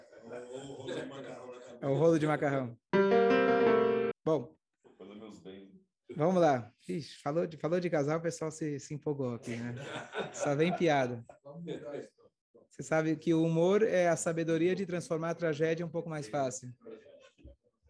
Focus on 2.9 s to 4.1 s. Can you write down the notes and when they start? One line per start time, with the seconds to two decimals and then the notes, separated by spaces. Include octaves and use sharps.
2.93 G3
3.11 A#3
3.30 C4
3.48 A#3
3.60 A#3
3.66 A3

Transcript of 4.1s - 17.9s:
Bom, vamos lá. Ixi, falou, de, falou de casal, o pessoal se, se empolgou aqui, né? Só vem piada. Você sabe que o humor é a sabedoria de transformar a tragédia um pouco mais fácil.